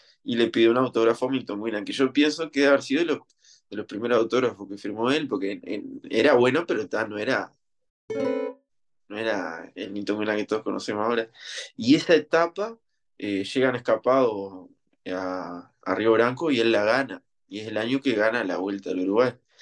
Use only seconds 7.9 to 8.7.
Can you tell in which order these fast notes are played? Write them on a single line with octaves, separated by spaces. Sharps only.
A4 C#4 C4 B4